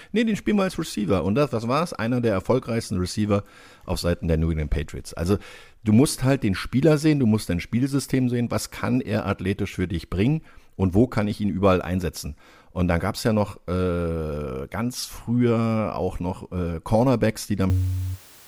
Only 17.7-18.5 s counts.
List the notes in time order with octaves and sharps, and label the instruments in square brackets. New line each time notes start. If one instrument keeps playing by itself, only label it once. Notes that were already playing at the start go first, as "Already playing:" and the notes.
Already playing: [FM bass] F#2